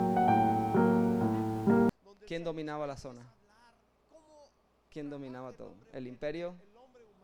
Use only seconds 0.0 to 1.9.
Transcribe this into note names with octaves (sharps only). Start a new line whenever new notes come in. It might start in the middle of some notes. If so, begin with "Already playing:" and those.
Already playing: A2 F#3 A#3 G5
F#5
A2 G5
F#3 A#3
A2
G3 A#3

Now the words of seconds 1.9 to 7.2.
¿Quién dominaba la zona? ¿Quién dominaba todo? El imperio